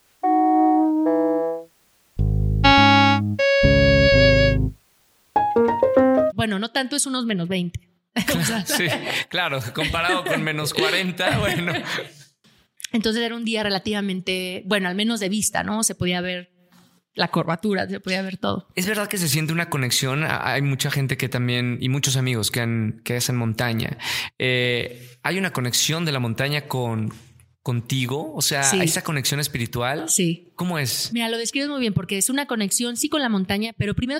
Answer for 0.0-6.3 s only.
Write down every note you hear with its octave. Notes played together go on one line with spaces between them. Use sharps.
D#4 F#4
E3
G#1
C#4
G#2
C#5
G#1 C#2 C#3
G#1 C3
G#5
A#3
A#5
C5
C4
D#5